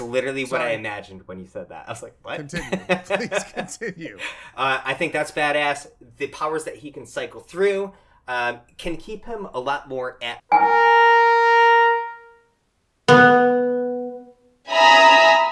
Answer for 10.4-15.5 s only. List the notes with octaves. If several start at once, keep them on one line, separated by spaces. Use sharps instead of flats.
A#4 G#5
B3
E5 G#5 A#5 B5 D#6 E6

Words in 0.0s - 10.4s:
literally what I imagined when you said that. I was like, what? Continue. Please continue. Uh, I think that's badass. The powers that he can cycle through um, can keep him a lot more at